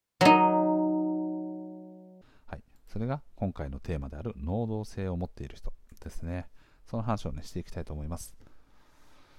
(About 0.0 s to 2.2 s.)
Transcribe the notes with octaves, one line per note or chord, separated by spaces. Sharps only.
F#3 D#4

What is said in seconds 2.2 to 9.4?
はい。それが今回のテーマである能動性を持っている人ですね。その話をね、していきたいと思います。